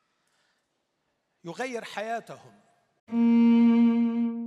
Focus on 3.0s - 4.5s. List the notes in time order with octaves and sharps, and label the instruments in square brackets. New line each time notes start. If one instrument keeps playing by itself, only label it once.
[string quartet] A#3